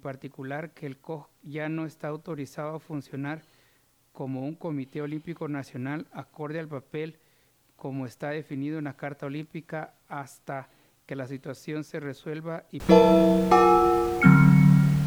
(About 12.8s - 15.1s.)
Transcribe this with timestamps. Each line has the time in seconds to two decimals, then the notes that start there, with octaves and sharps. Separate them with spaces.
12.89 F#3 E4 A#4 B4 E5 A5
13.51 F4 A#4 F#5 G#5 D6 E6
14.22 D3 F#3 C4 F6 C#7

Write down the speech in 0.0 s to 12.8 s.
particular que el COG ya no está autorizado a funcionar como un Comité Olímpico Nacional acorde al papel como está definido en la Carta Olímpica hasta que la situación se resuelva y